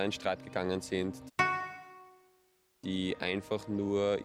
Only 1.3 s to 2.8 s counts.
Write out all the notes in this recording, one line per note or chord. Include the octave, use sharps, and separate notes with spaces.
F#4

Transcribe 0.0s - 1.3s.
in Streit gegangen sind,